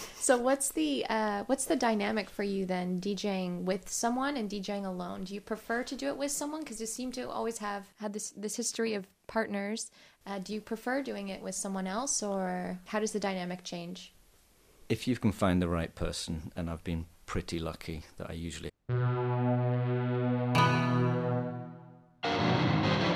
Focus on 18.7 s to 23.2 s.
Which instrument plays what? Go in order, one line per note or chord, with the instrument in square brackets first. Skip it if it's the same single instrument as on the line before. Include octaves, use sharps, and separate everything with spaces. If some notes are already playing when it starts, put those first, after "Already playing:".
[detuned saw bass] B2
[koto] E3 B3
[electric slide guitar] E2 F#3 D4 A#4 F5
G#2 B2 F3 A#3 D4
C3 D#3 F3
G#2 D#3
F#3 G3 B3 G#4 C5
D#3 F3 D4 E4 B4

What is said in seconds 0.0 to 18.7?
So what's the uh, what's the dynamic for you then DJing with someone and DJing alone? Do you prefer to do it with someone because you seem to always have had this this history of partners? Uh, do you prefer doing it with someone else or how does the dynamic change? if you can find the right person, and I've been pretty lucky that I usually